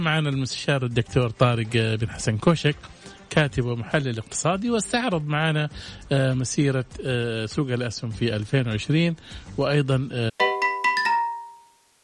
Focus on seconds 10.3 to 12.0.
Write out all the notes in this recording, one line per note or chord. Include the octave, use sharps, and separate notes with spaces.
G4 B4 D#5 F#5 B5 B6
B5 B6
B5 B6
A6
A#5 A#6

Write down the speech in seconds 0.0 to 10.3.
معنا المستشار الدكتور طارق آه، بن حسن كوشك كاتب ومحلل اقتصادي واستعرض معنا آه، مسيرة سوق الأسهم في 2020 وأيضا